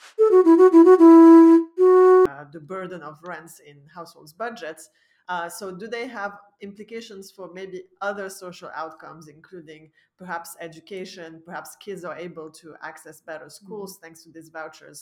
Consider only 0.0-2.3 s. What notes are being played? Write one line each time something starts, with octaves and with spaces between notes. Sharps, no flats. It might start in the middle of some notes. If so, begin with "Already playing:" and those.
A4
F#4
E4
F#4
E4
F#4
E4
F#4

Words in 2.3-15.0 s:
uh, the burden of rents in households' budgets. Uh, so, do they have implications for maybe other social outcomes, including perhaps education? Perhaps kids are able to access better schools thanks to these vouchers.